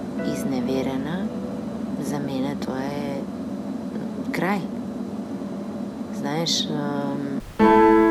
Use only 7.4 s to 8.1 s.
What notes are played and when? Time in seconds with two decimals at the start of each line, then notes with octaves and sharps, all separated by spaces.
7.59 A3 E4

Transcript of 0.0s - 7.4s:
изневерена, за мене тоа е крај. Знаеш,